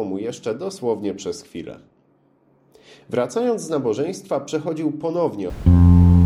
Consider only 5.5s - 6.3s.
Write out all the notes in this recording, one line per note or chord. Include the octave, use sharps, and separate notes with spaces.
F2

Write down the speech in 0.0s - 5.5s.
mu jeszcze dosłownie przez chwilę. Wracając z nabożeństwa, przechodził ponownie